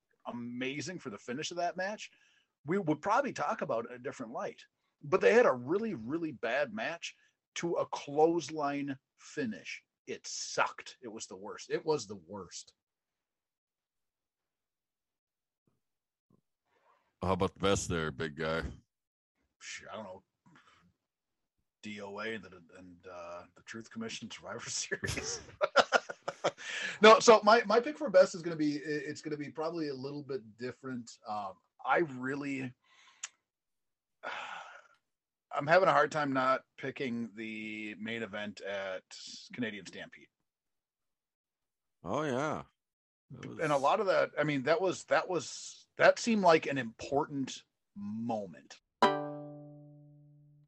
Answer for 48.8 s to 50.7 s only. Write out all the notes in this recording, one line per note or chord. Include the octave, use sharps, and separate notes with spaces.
D3 G4 B5